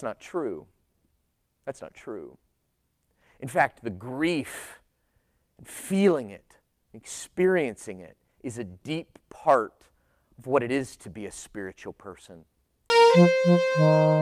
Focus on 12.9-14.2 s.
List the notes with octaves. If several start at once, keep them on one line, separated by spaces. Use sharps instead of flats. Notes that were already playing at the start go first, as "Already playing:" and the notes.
Already playing: A#4
F3 C5
F3
D#3